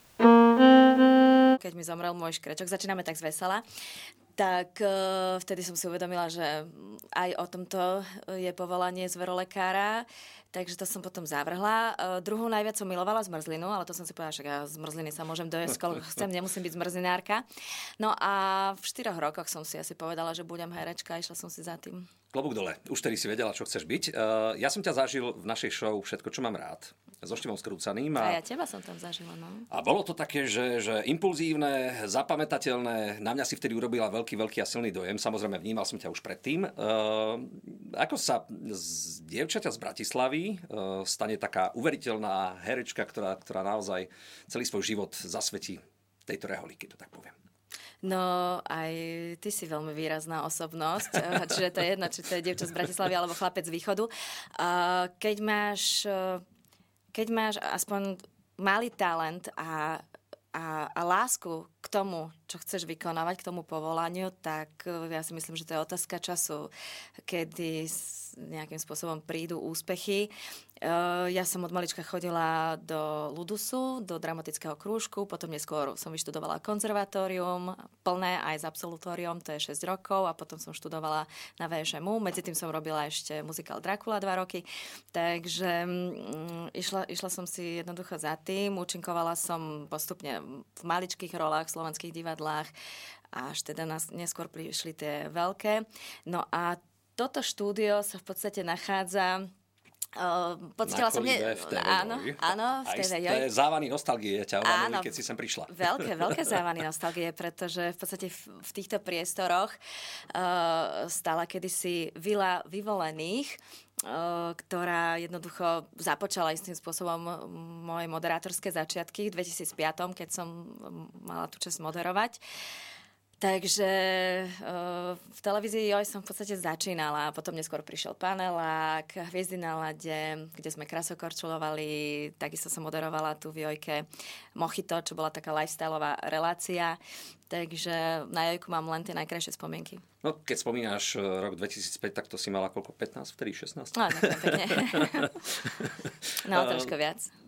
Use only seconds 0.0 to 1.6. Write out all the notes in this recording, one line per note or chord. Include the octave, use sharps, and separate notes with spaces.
A#3
C4
C4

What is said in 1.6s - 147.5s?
keď mi zomrel môj škrečok, začíname tak z vesela, tak uh, vtedy som si uvedomila, že aj o tomto je povolanie zverolekára, takže to som potom zavrhla. Uh, druhú najviac som milovala zmrzlinu, ale to som si povedala, že ja zmrzliny sa môžem dojesť, koľko chcem, nemusím byť zmrzlinárka. No a v štyroch rokoch som si asi povedala, že budem herečka a išla som si za tým. Klobúk dole, už tedy si vedela, čo chceš byť. Uh, ja som ťa zažil v našej show Všetko, čo mám rád, so Štivom Skrúcaným. A... a ja teba som tam zažila, no. A bolo to také, že, že impulzívne, zapamätateľné, na mňa si vtedy urobila veľký, veľký a silný dojem. Samozrejme, vnímal som ťa už predtým. Uh, ako sa z dievčaťa z Bratislavy uh, stane taká uveriteľná herečka, ktorá, ktorá naozaj celý svoj život zasvetí tejto reholiky, to tak poviem. No, aj ty si veľmi výrazná osobnosť, eh, čiže to je jedno, či to je dievča z Bratislavy alebo chlapec z východu. Keď máš, keď máš aspoň malý talent a, a, a lásku tomu, čo chceš vykonávať, k tomu povolaniu, tak eh, ja si myslím, že to je otázka času, kedy nejakým spôsobom prídu úspechy. Eh, ja som od malička chodila do Ludusu, do dramatického krúžku, potom neskôr som vyštudovala konzervatórium, plné aj s absolutórium, to je 6 rokov a potom som študovala na VŠMU. Medzi tým som robila ešte muzikál Dracula 2 roky, takže mm, išla, išla som si jednoducho za tým, účinkovala som postupne v maličkých rolách v slovenských divadlách až teda nás neskôr prišli tie veľké. No a toto štúdio sa v podstate nachádza Uh, pocitila som... Ne... Áno, áno, v TV Joj. závaný nostalgie ťa obavili, keď si sem prišla. Veľké, veľké závaný nostalgie, pretože v podstate v, v týchto priestoroch uh, stala kedysi vila vyvolených, uh, ktorá jednoducho započala istým spôsobom moje moderátorské začiatky v 2005, keď som mala tú čas moderovať. Uh, Takže uh, v televízii Joj som v podstate začínala. Potom neskôr prišiel panelák, Hviezdy na lade, kde sme krasokorčulovali. Takisto som moderovala tu v Jojke Mochito, čo bola taká lifestyleová relácia. Takže na Jojku mám len tie najkrajšie spomienky. No, keď spomínaš e, rok 2005, tak to si mala koľko? 15, vtedy 16? No, pekne. no, trošku viac.